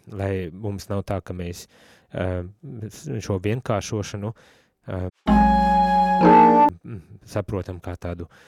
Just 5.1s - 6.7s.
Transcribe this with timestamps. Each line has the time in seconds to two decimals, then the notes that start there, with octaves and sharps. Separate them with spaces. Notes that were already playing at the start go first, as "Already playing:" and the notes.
5.27 A1 F#3 G#3 C4 G#5
6.21 F3 A#3 D4 D#4 G#4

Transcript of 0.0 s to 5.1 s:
lai mums nav tā, ka mēs uh, šo vienkāršošanu uh,